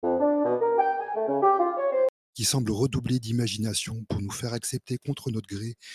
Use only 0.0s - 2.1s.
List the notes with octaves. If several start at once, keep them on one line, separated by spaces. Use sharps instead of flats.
F2
D4
B2
A#4
G5
G#5
A3
C#3
G4
F4
C#5
C5